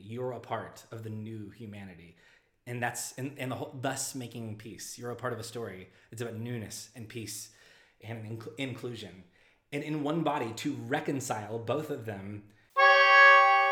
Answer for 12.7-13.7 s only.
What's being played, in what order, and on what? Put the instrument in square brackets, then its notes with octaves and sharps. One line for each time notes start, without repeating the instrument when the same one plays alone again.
[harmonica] G4 C#5 C#6